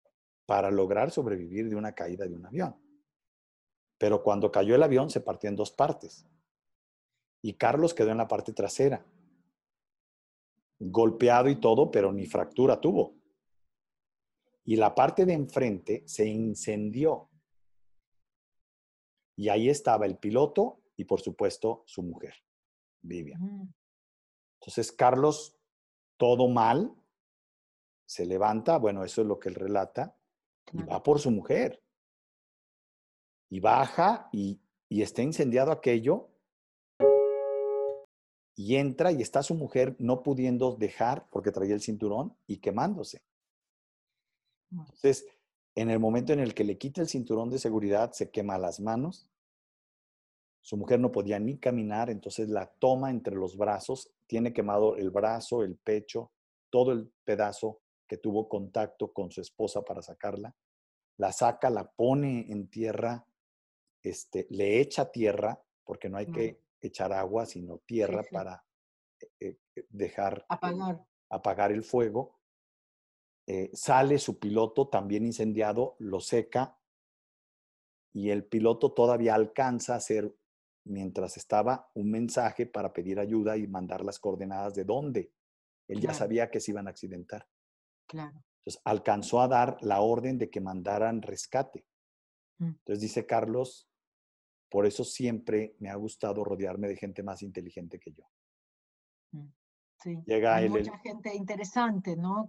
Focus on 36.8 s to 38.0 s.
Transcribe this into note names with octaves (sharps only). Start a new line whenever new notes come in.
G#4 C#5